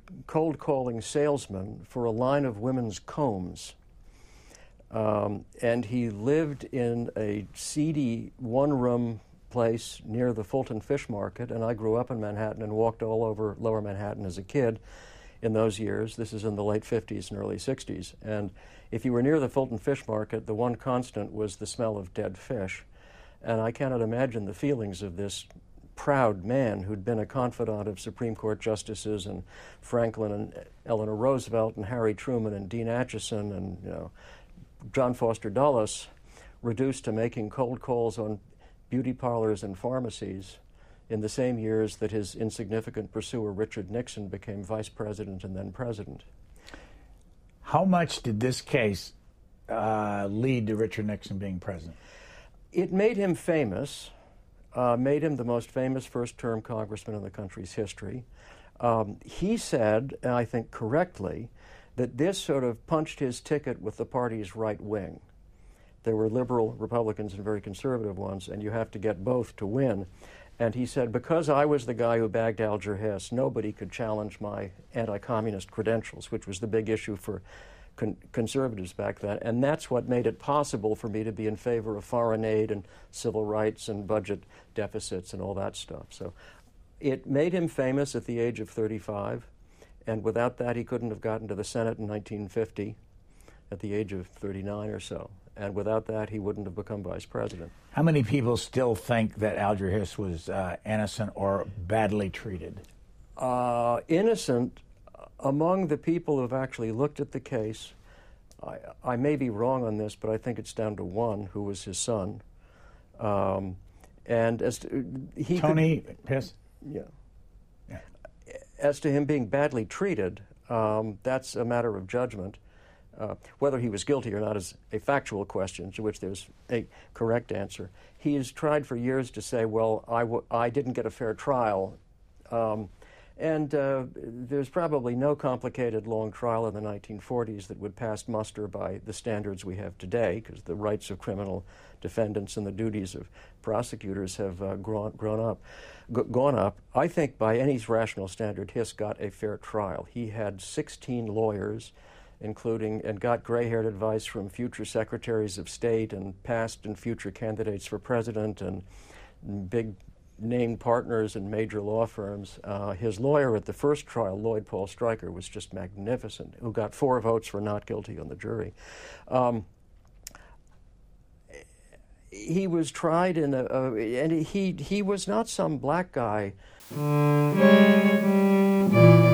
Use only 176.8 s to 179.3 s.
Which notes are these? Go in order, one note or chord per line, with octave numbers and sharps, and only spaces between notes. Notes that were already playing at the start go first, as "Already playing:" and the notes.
D3
G3 G#3 C#5
G3
A#2 E3 D5